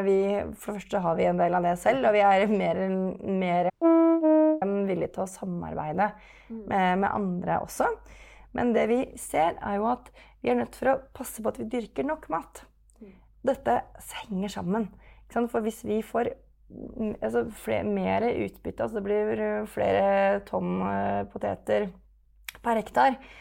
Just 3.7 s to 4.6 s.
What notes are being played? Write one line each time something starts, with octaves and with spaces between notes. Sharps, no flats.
E4
D#4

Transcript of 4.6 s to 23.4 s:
enn villige til å samarbeide mm. med, med andre også. Men det vi ser, er jo at vi er nødt for å passe på at vi dyrker nok mat dette henger sammen. For hvis vi får altså, flere, mer utbytte, altså det blir eh, flere tonn uh, poteter per hektar,